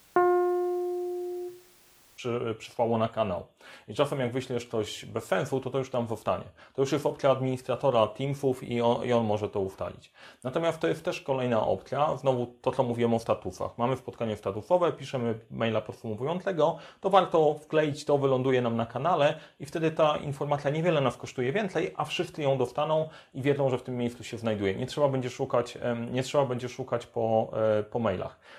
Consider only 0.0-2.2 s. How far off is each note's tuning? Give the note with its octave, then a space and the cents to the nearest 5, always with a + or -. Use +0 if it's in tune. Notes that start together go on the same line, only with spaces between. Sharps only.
F4 +35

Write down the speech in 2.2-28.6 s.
przy, przysłało na kanał. I czasem jak wyślesz coś bez sensu, to to już tam zostanie. To już jest opcja administratora Teamsów i on, i on może to ustalić. Natomiast to jest też kolejna opcja, znowu to, co mówiłem o statusach. Mamy spotkanie statusowe, piszemy maila podsumowującego, to warto wkleić to, wyląduje nam na kanale i wtedy ta informacja niewiele nas kosztuje więcej, a wszyscy ją dostaną i wiedzą, że w tym miejscu się znajduje. Nie trzeba będzie szukać, nie trzeba będzie szukać po, e, po mailach.